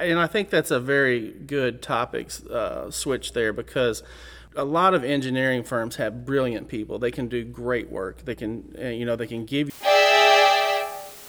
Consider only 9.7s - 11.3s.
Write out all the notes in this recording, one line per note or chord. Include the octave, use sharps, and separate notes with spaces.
G#4 D5 E5 G5